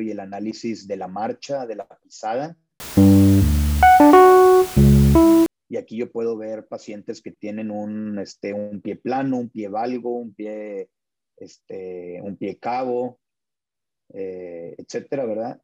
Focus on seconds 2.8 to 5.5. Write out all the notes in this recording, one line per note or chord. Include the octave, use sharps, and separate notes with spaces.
G2
D2
F#5
D4
F#4
C#2
E4